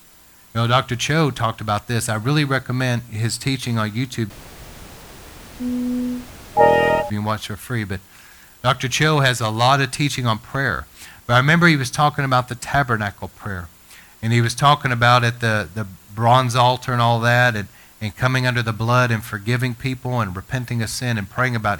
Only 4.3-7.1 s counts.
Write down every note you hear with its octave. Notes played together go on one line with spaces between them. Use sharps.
B3
E1 A#4 D5 D#5 G#5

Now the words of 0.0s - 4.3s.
You know, Dr. Cho talked about this. I really recommend his teaching on YouTube.